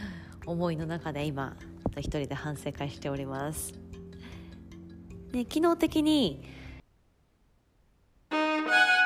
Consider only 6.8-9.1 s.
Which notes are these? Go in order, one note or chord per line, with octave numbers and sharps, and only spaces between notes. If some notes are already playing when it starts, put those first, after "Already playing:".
D#4
F#5 G#5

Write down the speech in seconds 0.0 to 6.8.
思いの中で今、一人で反省会しております。で機能的に